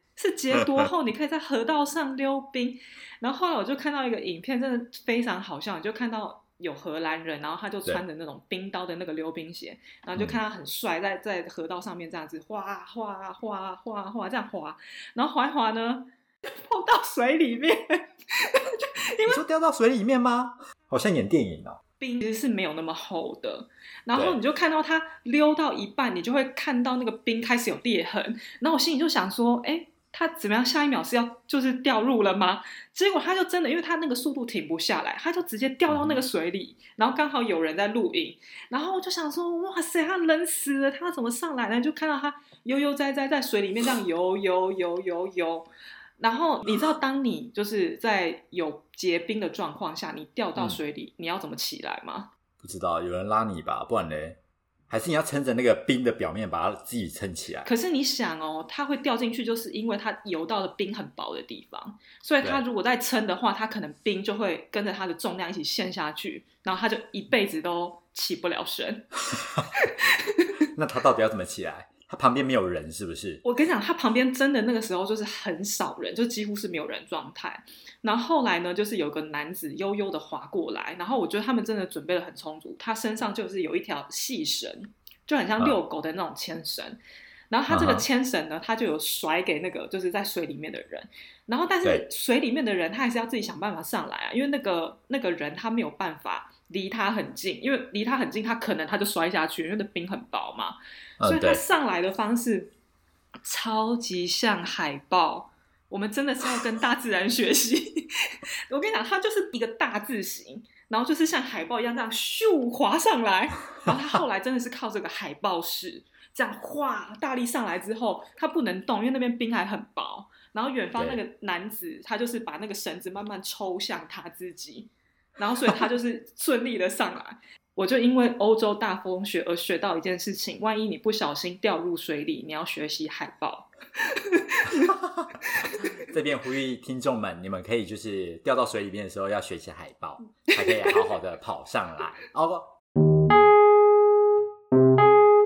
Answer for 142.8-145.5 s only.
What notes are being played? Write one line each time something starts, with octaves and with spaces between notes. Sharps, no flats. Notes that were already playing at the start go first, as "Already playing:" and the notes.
D#2
G#4
C3
G#4